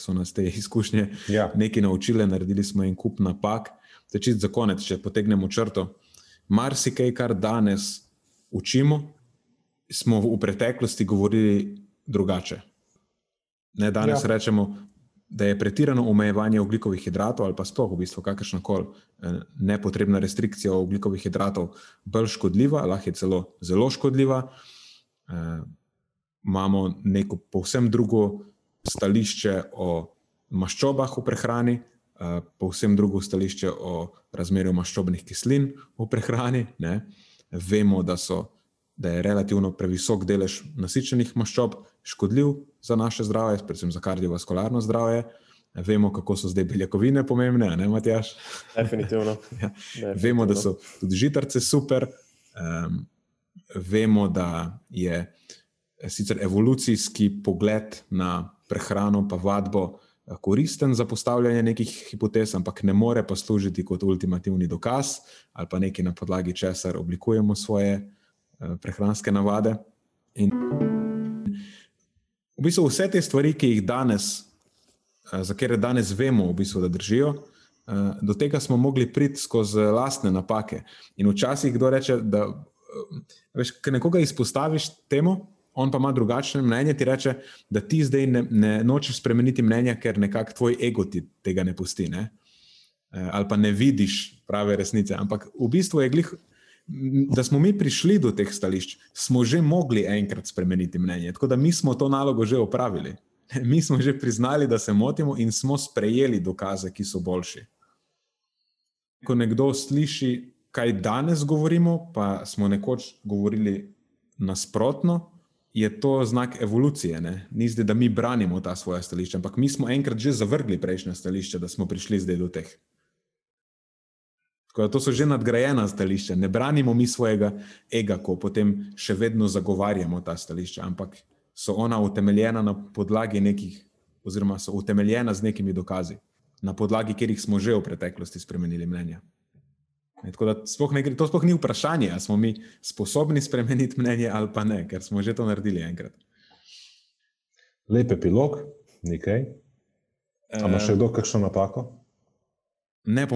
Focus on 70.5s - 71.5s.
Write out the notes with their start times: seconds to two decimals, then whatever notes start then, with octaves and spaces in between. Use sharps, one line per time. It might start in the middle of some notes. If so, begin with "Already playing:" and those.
70.51 B3
70.61 F#4
70.71 D3
70.81 A3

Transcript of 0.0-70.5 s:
so nas te izkušnje ja. nekaj naučile, naredili smo en kup napak. Tečit za konec, če potegnemo črto. Marsikaj, kar danes učimo, smo v preteklosti govorili drugače. Ne, danes ja. rečemo, da je pretirano omejevanje oglikovih hidratov ali pa sploh v bistvu kakršna koli eh, nepotrebna restrikcija oglikovih hidratov bolj škodljiva, lahko je celo zelo škodljiva. E, imamo neko povsem drugo stališče o maščobah v prehrani, e, povsem drugo stališče o razmerju maščobnih kislin v prehrani. Ne. Vemo, da, so, da je relativno previsok delež nasičenih maščob škodljiv za naše zdravje, predvsem za kardiovaskularno zdravje. Vemo, kako so zdaj beljakovine pomembne, ne Matjaš? Definitivno. ja. Definitivno. Vemo, da so tudi žitarce super. Um, vemo, da je sicer evolucijski pogled na prehrano, pa vadbo eh, koristen za postavljanje nekih hipotez, ampak ne more pa služiti kot ultimativni dokaz ali pa nekaj na podlagi česar oblikujemo svoje uh, prehranske navade. In